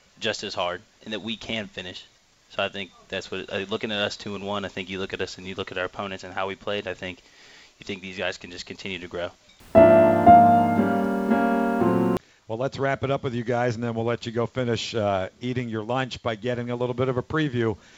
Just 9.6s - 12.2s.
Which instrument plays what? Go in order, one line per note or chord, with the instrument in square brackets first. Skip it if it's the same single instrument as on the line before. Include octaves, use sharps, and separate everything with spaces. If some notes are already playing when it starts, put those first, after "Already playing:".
[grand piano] G#2 F3 A#3 D4 F4 [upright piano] E5
[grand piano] G#2 F3 A#3 D4 F4 [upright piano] F5
[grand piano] G3 A#3 C#4
G3 A#3 C#4
A#2 F#3 A3 C4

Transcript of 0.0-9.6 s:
just as hard and that we can finish. So I think that's what uh, looking at us two and one. I think you look at us and you look at our opponents and how we played. I think you think these guys can just continue to grow.